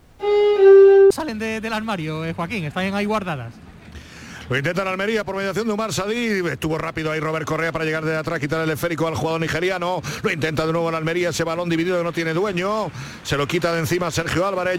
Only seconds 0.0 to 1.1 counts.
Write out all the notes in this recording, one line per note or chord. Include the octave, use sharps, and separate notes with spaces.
G#4
G4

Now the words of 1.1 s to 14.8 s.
salen del armario, eh, Joaquín, están ahí guardadas. Lo intenta la Almería por mediación de Umar Sadí. Estuvo rápido ahí Robert Correa para llegar de atrás, quitar el esférico al jugador nigeriano. Lo intenta de nuevo la Almería, ese balón dividido que no tiene dueño. Se lo quita de encima Sergio Álvarez,